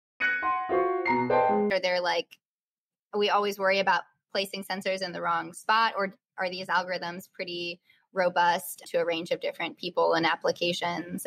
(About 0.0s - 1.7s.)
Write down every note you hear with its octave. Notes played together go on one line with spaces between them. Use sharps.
F#6 G#6 A#6 C#7 D#7
F#5 C6
F4 F#4 C5 C#6
B2 A#5 C7
B4 C5 D5 D#5 G5 A5
G#3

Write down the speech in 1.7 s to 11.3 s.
or they're like we always worry about placing sensors in the wrong spot, or are these algorithms pretty robust to a range of different people and applications